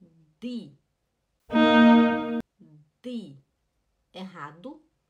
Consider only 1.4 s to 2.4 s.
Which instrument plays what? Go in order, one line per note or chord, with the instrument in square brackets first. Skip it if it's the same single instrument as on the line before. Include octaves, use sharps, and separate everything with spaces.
[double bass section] A#3 [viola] D#4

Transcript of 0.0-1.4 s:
Die.